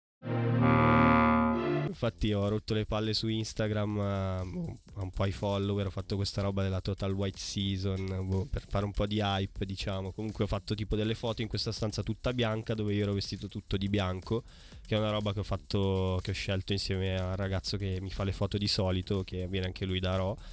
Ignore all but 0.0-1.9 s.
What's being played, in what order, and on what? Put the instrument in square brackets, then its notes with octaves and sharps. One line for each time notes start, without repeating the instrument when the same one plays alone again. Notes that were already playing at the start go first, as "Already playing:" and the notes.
[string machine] A#2 D#3 C4
[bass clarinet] D#2
[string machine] D3 F4 E5